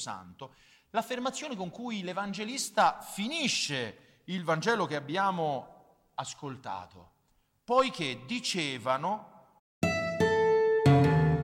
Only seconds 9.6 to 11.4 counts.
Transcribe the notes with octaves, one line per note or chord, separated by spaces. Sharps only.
E5
A4
C#3
D#2